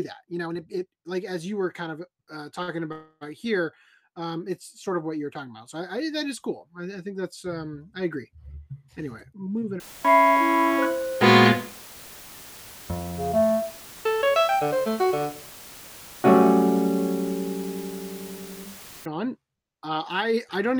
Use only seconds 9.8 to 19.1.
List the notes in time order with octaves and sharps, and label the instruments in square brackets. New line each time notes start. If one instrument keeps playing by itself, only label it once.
[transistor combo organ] C#4 [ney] E5 [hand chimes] B5 C7
[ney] E4
[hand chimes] C5 F#6
[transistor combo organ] A#2 G#3 [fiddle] B3 F4 [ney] F#4
[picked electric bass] F2
[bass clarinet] C#3
A3
[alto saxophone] A4
C#5
E5
G5
D3
C5
A3
F#4
D3
[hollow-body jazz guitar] F#3 G3 A3 C#4 F#4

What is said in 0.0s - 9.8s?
that, you know, and it, it like as you were kind of uh, talking about here, um, it's sort of what you're talking about. So I, I that is cool. I, I think that's um, I agree. Anyway, moving